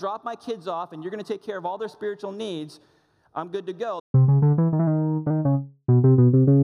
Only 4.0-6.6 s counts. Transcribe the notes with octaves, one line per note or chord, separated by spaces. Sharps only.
C3
C#3
D3
E3
D#3
E3
D#3
D3
D#3
C#3
B2
C3
B2
C3
C#3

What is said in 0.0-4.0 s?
drop my kids off and you're going to take care of all their spiritual needs, I'm good to go.